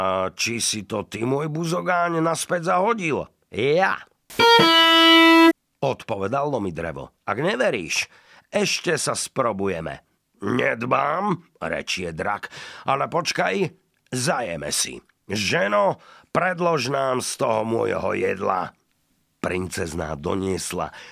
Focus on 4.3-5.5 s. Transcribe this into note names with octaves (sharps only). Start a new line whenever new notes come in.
A#4
E4